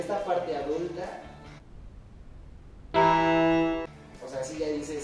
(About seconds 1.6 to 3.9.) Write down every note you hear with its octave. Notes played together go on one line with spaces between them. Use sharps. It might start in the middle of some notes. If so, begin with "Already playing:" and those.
E3 E4 G4 E5 A#5